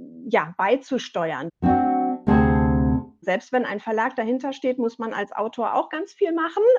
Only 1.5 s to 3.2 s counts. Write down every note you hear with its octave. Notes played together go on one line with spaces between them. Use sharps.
F#3 C4 D4 F#4
D2 C3 C4 G#4 C5 A5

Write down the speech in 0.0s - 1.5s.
ja, beizusteuern.